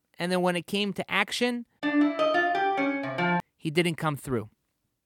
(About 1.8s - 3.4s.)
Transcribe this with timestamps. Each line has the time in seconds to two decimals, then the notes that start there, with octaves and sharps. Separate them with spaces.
1.83 D4
2.01 E4
2.19 D#5
2.34 F4
2.55 G4
2.77 C#4
3.03 C3
3.18 F3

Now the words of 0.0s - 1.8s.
and then when it came to action,